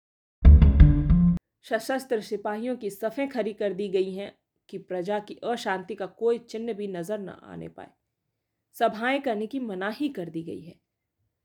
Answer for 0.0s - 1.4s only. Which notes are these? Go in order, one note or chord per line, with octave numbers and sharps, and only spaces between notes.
D2
C#2
D3
F3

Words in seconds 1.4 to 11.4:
सशस्त्र सिपाहियों की सफ़ें खड़ी कर दी गई हैं कि प्रजा की अशांति का कोई चिन्ह भी नज़र न आने पाए। सभाएँ करने की मनाही कर दी गई है।